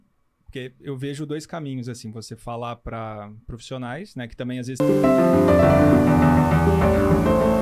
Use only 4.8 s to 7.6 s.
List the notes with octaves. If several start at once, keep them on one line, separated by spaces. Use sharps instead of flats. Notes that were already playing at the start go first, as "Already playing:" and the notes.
Already playing: D3 C5
G3
C4 E5
F3
G2
F2 D5
G1 E5
D5
D3
B2
E2
E2
E2
E2
G3
A1 D5
G2
A1
A3 C5
A3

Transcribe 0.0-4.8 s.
Porque eu vejo dois caminhos, assim, você falar para profissionais, né, que também às vezes